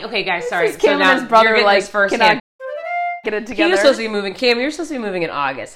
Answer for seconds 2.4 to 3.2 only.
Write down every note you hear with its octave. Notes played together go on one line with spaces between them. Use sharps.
C5
D5
E5
F5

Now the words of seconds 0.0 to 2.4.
Okay, guys, sorry. is Cam and now his brother, like, this first cannot hand.